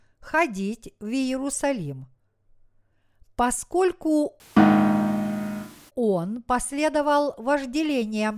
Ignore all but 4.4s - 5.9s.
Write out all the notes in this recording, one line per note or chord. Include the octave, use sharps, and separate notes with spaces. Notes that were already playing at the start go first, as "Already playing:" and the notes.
A#1 G#2 D#3 D#4 F#5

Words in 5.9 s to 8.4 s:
он последовал вожделениям